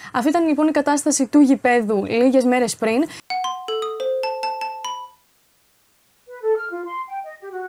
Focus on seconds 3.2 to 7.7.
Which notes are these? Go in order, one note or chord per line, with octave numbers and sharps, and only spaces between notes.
F#5
C6
A4
D#6
C5
A5
A5
A5
B5
B4
A4
F6
F4
C6
G5
D#5
G4
F#4